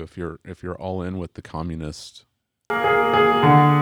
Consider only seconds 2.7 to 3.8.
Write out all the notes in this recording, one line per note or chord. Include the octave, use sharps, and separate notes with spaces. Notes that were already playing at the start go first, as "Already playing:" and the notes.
Already playing: A#3 G#4
G#4
G#4
D3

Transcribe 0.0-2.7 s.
if you're if you're all in with the communist